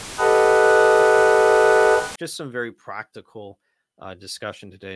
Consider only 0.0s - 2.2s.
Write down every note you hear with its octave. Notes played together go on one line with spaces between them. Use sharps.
G4 A4 B4 D#5 F#5